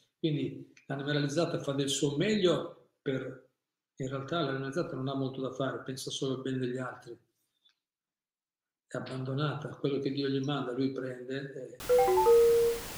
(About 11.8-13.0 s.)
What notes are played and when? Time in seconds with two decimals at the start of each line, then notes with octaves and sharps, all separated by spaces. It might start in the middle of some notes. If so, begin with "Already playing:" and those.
11.89 B4
11.98 G5
12.08 F#4
12.17 A5
12.26 A#4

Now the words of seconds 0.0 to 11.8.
Quindi l'anima realizzata fa del suo meglio per... In realtà l'anima realizzata non ha molto da fare, pensa solo al bene degli altri. È abbandonata, quello che Dio gli manda lui prende,